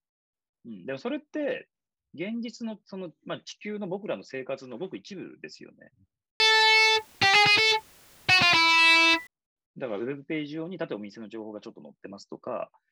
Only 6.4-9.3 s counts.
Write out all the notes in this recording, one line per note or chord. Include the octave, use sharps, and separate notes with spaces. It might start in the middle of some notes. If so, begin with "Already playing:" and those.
Already playing: A4
G4
G#4
G#4
A4
F#4
F4
E4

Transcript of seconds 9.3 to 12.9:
だからウェブページ上に、例えばお店の情報がちょっと載ってますとか、